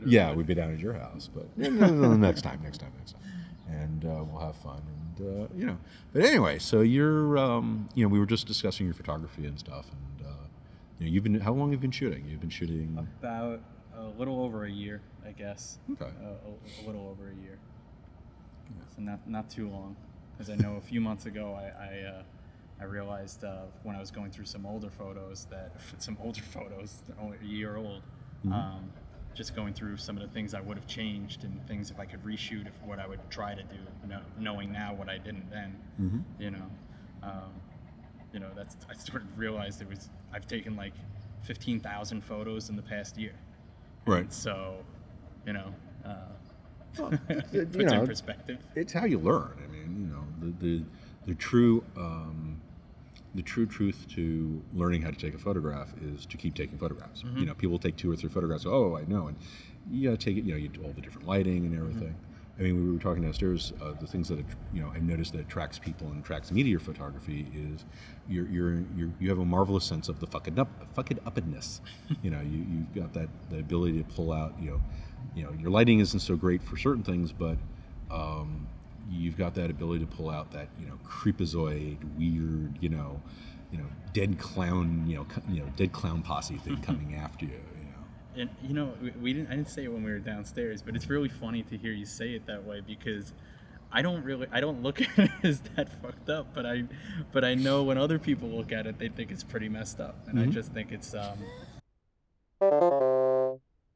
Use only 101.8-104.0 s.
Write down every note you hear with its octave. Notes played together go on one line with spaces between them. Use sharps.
G3
D3
F3
C#3
C3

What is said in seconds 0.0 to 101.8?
Yeah, we'd be down at your house, but no, no, no, next time, next time, next time, and uh, we'll have fun. And uh, you know, but anyway, so you're, um, you know, we were just discussing your photography and stuff, and uh, you know, you've been, how long have you been shooting? You've been shooting. About a little over a year, I guess. Okay. Uh, a, a little over a year. So not not too long, because I know a few months ago I I, uh, I realized uh, when I was going through some older photos that some older photos only a year old. Um, just going through some of the things I would have changed and things if I could reshoot if what I would try to do, know, knowing now what I didn't then. Mhm. You know, um, you know that's I sort of realized it was I've taken like fifteen thousand photos in the past year. Right. So, you know, uh, Well, puts you in know, perspective. it's how you learn. I mean, you know, the the, the true um, the true truth to learning how to take a photograph is to keep taking photographs. You know, people take two or three photographs. Oh, I know, and you got to take it. You know, you do all the different lighting and everything. I mean, we were talking downstairs. Uh, the things that you know, I've noticed that attracts people and attracts me to your photography is you're, you're, you're you have a marvelous sense of the fucking up fucking upness. you know, you you've got that the ability to pull out. You know, you know, your lighting isn't so great for certain things, but um, you've got that ability to pull out that you know creepazoid, weird, you know, you know, dead clown, you know, you know, dead clown posse thing coming after you. You know, And you know, we, we didn't. I didn't say it when we were downstairs, but it's really funny to hear you say it that way because I don't really. I don't look at it as that fucked up, but I, but I know when other people look at it, they think it's pretty messed up, and I just think it's. Um,